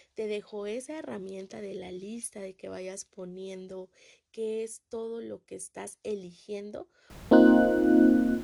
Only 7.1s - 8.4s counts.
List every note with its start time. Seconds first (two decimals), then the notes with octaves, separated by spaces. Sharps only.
7.31 A#3 C4 D#4 F4 F#6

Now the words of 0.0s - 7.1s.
te dejo esa herramienta de la lista de que vayas poniendo qué es todo lo que estás eligiendo